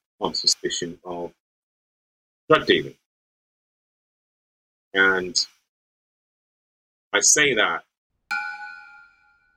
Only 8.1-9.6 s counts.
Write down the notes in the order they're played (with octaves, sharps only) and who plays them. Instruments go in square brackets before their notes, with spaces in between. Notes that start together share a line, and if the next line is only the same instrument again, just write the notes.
[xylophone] G#5 F6 F#6 D7